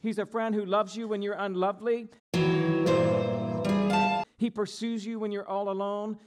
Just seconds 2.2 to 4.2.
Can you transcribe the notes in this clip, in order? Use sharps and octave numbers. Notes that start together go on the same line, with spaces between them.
D#3 E3 F#3
G2 A#2 E3 C5
G3 G#4
F5 A5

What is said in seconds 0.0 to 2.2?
He's a friend who loves you when you're unlovely.